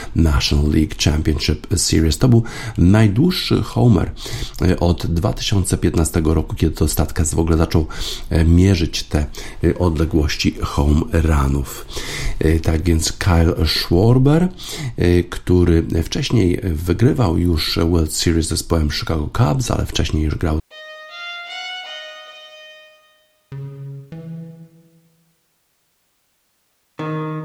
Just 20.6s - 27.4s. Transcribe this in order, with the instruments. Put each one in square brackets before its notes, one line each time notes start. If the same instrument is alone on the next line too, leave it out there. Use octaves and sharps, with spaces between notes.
[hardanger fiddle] D#5
F5
F#5
D#5
D#5
[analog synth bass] C#3
E3
[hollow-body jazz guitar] D#3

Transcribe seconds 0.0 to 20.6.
National League Championship Series. To był najdłuższy homer od 2015 roku, kiedy to Statkas w ogóle zaczął mierzyć te odległości home ranów. E, tak więc Kyle Schwarber, e, który wcześniej wygrywał już World Series z zespołem Chicago Cubs, ale wcześniej już grał